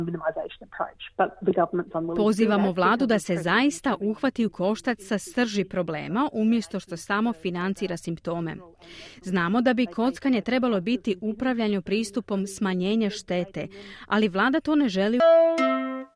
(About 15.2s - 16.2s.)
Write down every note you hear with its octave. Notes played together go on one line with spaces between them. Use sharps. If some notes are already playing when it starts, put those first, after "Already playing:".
Already playing: E4
C4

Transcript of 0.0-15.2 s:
minimization approach, but the government's unwilling Pozivamo vladu da se zaista uhvati u koštac sa srži problema umjesto što samo financira simptome. Znamo da bi kockanje trebalo biti upravljanje pristupom smanjenja štete, ali vlada to ne želi